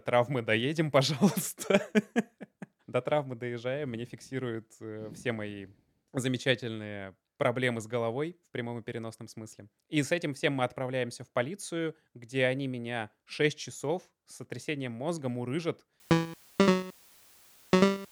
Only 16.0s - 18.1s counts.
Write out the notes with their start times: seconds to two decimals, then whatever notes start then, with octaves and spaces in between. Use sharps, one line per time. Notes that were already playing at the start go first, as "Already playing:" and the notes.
16.11 E3
16.60 G3
16.68 F#3
17.73 F#3
17.82 G3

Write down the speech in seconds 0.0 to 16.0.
травмы доедем, пожалуйста. До травмы доезжаем, мне фиксируют э, все мои замечательные проблемы с головой в прямом и переносном смысле. И с этим всем мы отправляемся в полицию, где они меня 6 часов с сотрясением мозга мурыжат,